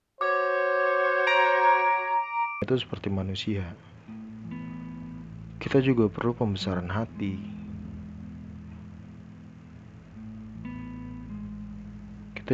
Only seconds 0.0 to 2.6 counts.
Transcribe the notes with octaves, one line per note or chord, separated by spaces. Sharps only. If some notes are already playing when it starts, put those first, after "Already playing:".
F#4 C5 C#5 D6
A#5 D7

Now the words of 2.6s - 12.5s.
itu seperti manusia kita juga perlu pembesaran hati. Kita